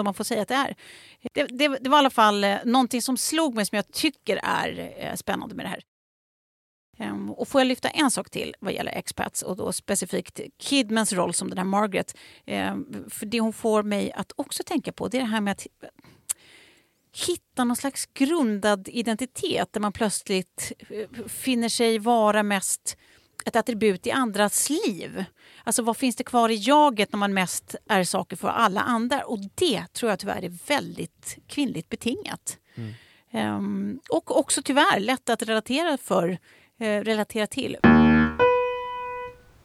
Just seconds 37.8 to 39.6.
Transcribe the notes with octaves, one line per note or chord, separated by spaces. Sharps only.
D#2
B4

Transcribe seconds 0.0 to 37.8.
man får säga att det är. Det, det, det var i alla fall eh, någonting som slog mig som jag tycker är eh, spännande med det här. Ehm, och får jag lyfta en sak till vad gäller expats och då specifikt Kidmans roll som den här Margaret. Ehm, för det hon får mig att också tänka på det är det här med att hitta någon slags grundad identitet där man plötsligt eh, finner sig vara mest ett attribut i andras liv. Alltså vad finns det kvar i jaget när man mest är saker för alla andra? Och det tror jag tyvärr är väldigt kvinnligt betingat. Mm. Um, och också tyvärr lätt att relatera för eh, relatera till